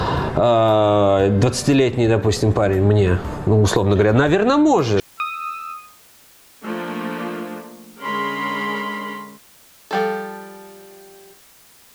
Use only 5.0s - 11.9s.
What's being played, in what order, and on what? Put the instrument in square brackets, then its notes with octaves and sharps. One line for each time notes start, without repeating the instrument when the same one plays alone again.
[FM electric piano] D#6 [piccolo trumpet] E6
[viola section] F3 A3 A#3 D4
D3 G#3 C#4 A#4 B5 C6
[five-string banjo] F3 G3 A4